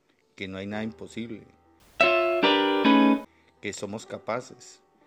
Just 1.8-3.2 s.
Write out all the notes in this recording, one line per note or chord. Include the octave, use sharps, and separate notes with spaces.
F4 C#5 E5
D4 G4 A#4 B4 D5
A3 C#4 D#4 G#4 B4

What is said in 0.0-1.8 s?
que no hay nada imposible,